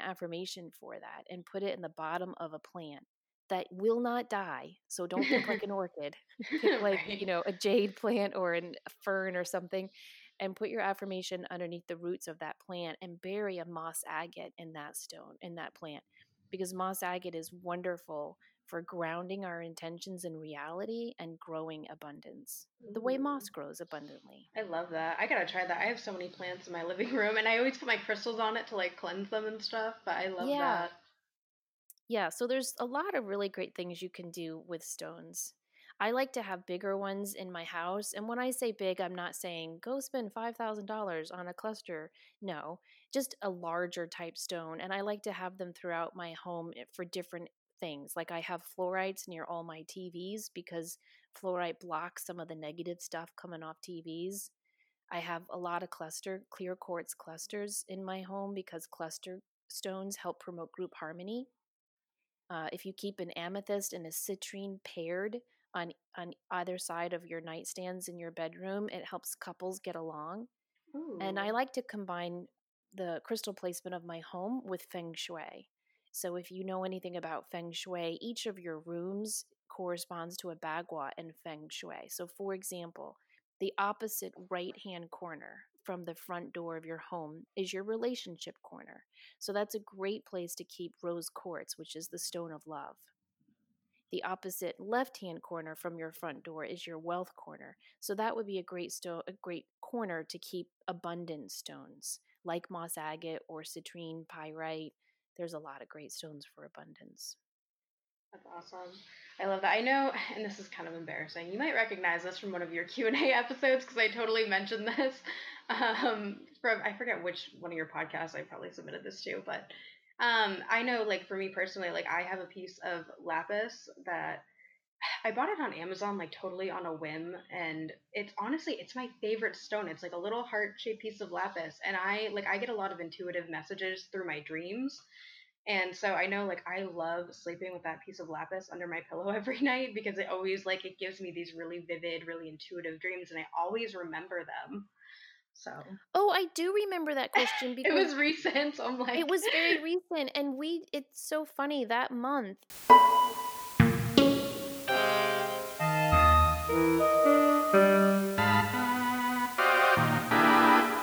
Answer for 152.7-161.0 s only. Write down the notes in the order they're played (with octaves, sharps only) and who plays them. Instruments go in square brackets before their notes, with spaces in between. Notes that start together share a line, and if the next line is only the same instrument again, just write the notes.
[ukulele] B5
[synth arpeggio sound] A#2
C#4
[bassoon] C3 [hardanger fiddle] G#3 F5 [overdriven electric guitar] G5
[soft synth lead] D#3 [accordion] D#5 F5 A5
[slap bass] D#2 [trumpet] D#6
[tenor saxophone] E3 [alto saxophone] A#4
[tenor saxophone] D#5
[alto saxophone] D4
G3
[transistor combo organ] G#2 F5 A5 B5
B3
F#4 G4 C5 D5 D#5 F5
A#2 D#3
A#3 D4 E4 G4 G#4 B4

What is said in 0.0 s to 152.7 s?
affirmation for that and put it in the bottom of a plant that will not die. So don't pick like an orchid. Pick like, right. you know, a jade plant or an, a fern or something and put your affirmation underneath the roots of that plant and bury a moss agate in that stone, in that plant. Because moss agate is wonderful for grounding our intentions in reality and growing abundance the way moss mm. grows abundantly. I love that. I gotta try that. I have so many plants in my living room and I always put my crystals on it to like cleanse them and stuff, but I love yeah. that. Yeah, so there's a lot of really great things you can do with stones. I like to have bigger ones in my house. And when I say big, I'm not saying go spend $5,000 on a cluster. No, just a larger type stone. And I like to have them throughout my home eh, for different things. Like I have fluorites near all my TVs because fluorite blocks some of the negative stuff coming off TVs. I have a lot of cluster, clear quartz clusters in my home because cluster stones help promote group harmony. Uh, if you keep an amethyst and a citrine paired on on either side of your nightstands in your bedroom, it helps couples get along. Ooh. And I like to combine the crystal placement of my home with feng shui. So if you know anything about feng shui, each of your rooms corresponds to a bagua in feng shui. So for example, the opposite right hand corner from the front door of your home is your relationship corner. So that's a great place to keep rose quartz, which is the stone of love. The opposite left-hand corner from your front door is your wealth corner. So that would be a great stone a great corner to keep abundant stones, like moss agate or citrine pyrite. There's a lot of great stones for abundance. That's awesome. I love that. I know, and this is kind of embarrassing. You might recognize this from one of your Q and A episodes because I totally mentioned this. Um, from I forget which one of your podcasts I probably submitted this to, but um, I know, like for me personally, like I have a piece of lapis that I bought it on Amazon, like totally on a whim, and it's honestly it's my favorite stone. It's like a little heart shaped piece of lapis, and I like I get a lot of intuitive messages through my dreams. And so I know like I love sleeping with that piece of lapis under my pillow every night because it always like it gives me these really vivid, really intuitive dreams and I always remember them. So Oh, I do remember that question because it was recent. So I'm like It was very recent and we it's so funny that month